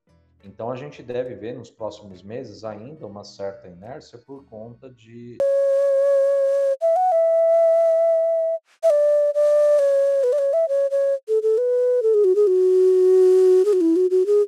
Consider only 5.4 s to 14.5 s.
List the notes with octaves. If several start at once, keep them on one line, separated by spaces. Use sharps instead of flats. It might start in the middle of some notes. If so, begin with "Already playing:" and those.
Already playing: C#5
E5
F#5
E5
E5
D5
D5
C#5
B4
D5
C#5
E5
C#5
C#5
A4
A4
B4
A4
G#4
F#4
G#4
F#4
G#4
F#4
E4
F#4
F#4
G#4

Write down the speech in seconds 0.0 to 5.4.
Então, a gente deve ver nos próximos meses ainda uma certa inércia por conta de,